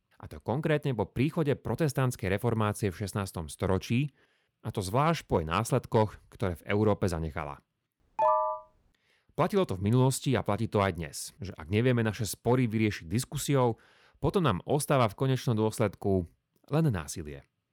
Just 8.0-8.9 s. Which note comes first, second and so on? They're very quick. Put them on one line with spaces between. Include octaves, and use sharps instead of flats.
A5 D#5 B5 D6